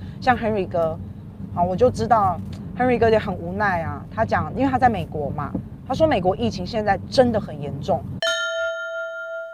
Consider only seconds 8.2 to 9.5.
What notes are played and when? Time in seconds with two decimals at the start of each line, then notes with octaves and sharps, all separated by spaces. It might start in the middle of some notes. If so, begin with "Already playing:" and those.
8.22 E5 F6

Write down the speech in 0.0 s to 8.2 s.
像 Henry 哥，好，我就知道 Henry 哥也很无奈啊。他讲，因为他在美国嘛，他说美国疫情现在真的很严重，